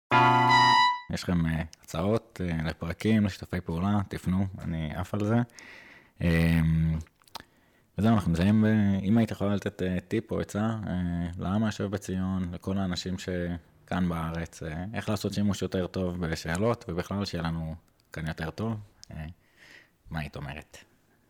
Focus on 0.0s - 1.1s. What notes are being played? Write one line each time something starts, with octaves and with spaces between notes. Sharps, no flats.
B2 C#4 F4 A5 B5
A#5 B5